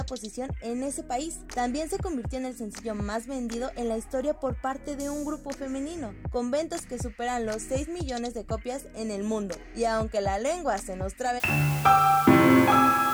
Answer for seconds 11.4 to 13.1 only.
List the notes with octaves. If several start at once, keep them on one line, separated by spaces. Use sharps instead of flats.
D2 E7
G5 D6 E6
F2 A2 C3
G#5 D6 E6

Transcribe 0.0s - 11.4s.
posición en ese país. También se convirtió en el sencillo más vendido en la historia por parte de un grupo femenino, con ventas que superan los 6 millones de copias en el mundo. Y aunque la lengua se nos trabe